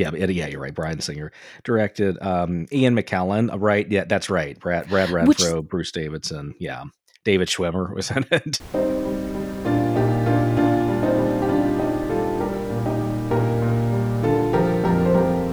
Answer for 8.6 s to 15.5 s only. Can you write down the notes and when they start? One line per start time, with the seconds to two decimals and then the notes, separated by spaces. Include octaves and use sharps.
8.74 G3 C4 D#4
9.05 G3
9.35 G3
9.65 A#2 D4 F4
9.96 A#2 D#4 G4
10.26 A#2 D4 F4
10.57 A#2 D4 F4
10.88 G3
11.03 C4 D#4
11.18 G3
11.42 G4
11.49 G3 D4 F4
11.79 G3 D#4 G4
12.10 G3 F4 A4
12.40 G3 G4 A#4
12.70 A#2
12.86 D#4 G4
13.01 G3
13.31 A#2 G4 A#4
13.62 A#2
13.92 G3
14.23 D3 F4 A4
14.53 F3 G4 A#4
14.84 F2 G4 A#4
15.06 C5
15.15 F2 G4 A#4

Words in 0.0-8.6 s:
Yeah yeah you're right. Bryan singer directed um ian mckellen uh, right? Yeah that's right. Brad brad renfro Which, bruce davison. Yeah David Schwimmer was in it.